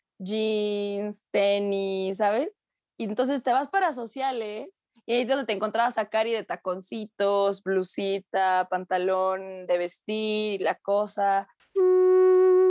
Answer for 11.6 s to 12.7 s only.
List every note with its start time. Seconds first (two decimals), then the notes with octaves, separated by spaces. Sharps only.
11.76 G4
11.80 F#4